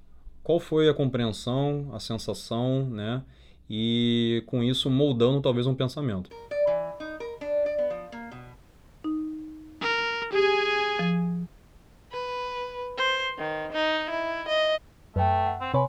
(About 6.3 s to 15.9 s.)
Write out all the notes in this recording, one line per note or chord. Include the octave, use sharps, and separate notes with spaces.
A#4
D5
E3
D#4
A#4
D4
D5
B3
F3
A#3
B2
D#4
A#4
G4 G#4 G#5
F3
B4
C5
D#3
D#4
E4
D#5
F#2 A3 B4 G5
F#5
C4
C3 B4 C#5 G#5 C6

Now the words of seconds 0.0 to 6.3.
qual foi a compreensão, a sensação, né? E com isso moldando talvez um pensamento.